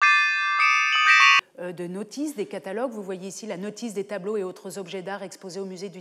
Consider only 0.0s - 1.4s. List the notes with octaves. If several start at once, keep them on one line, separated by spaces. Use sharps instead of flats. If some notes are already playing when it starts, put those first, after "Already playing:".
D6 G6 A6 C7 D#7
D#6 C#7 D7 E7
D#6 F#7
D#6 G6 A#6 B6 D7 E7
C#6 B6 D7 D#7 F7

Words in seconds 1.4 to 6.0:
de notices, des catalogues. Vous voyez ici la notice des tableaux et autres objets d'art exposés au musée du